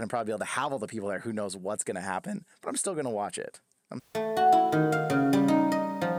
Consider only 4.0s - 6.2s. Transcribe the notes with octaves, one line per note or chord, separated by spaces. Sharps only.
A3
F#4
E4
D#3
F5
C#3
G3
D#4
D#5
F3